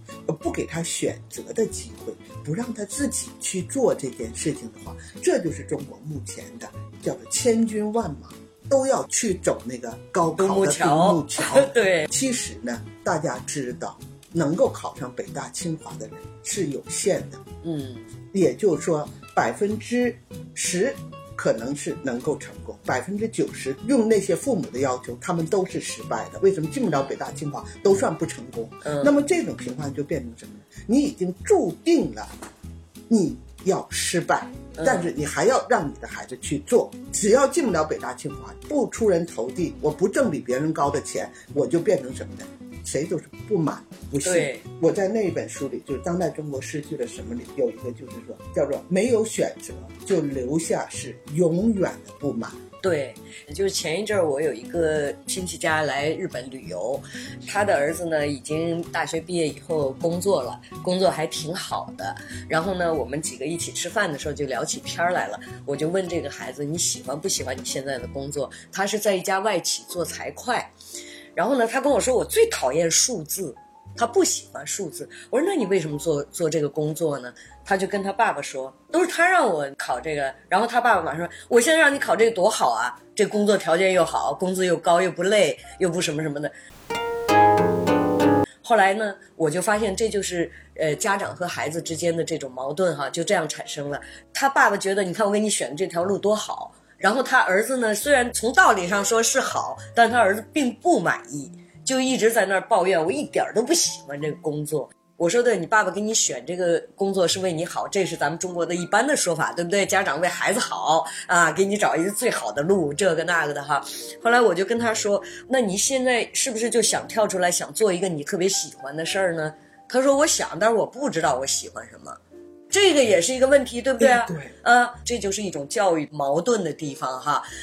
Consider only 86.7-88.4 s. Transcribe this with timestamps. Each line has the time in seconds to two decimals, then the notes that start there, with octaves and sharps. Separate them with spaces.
86.90 A#4 F5
87.28 G#2 E4 G#4 D#5
87.57 F2
87.87 B3 C4 D4
88.20 G#2 C#3 D4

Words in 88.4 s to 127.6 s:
后来呢，我就发现这就是呃家长和孩子之间的这种矛盾哈，就这样产生了。他爸爸觉得，你看我给你选的这条路多好，然后他儿子呢，虽然从道理上说是好，但他儿子并不满意，就一直在那儿抱怨，我一点都不喜欢这个工作。我说的，你爸爸给你选这个工作是为你好，这是咱们中国的一般的说法，对不对？家长为孩子好啊，给你找一个最好的路，这个那个的哈。后来我就跟他说，那你现在是不是就想跳出来，想做一个你特别喜欢的事儿呢？他说我想，但是我不知道我喜欢什么。这个也是一个问题，对不对啊？对啊，这就是一种教育矛盾的地方哈。